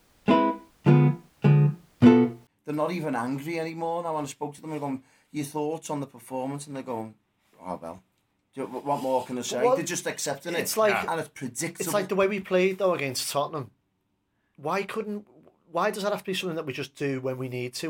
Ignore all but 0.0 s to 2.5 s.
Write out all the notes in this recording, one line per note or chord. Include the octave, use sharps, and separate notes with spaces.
G#3 C4 E4 B4
D3 F3 G#3 B3 F4
D3 F3 G#3
B2 B3 F4 A4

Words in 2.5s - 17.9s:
They're not even angry anymore now. And I spoke to them, and going, "Your thoughts on the performance?" And they're going, "Oh well." What more can I say? They're just accepting it's it, like, and it's predictable. It's like the way we played though against Tottenham. Why couldn't? Why does that have to be something that we just do when we need to?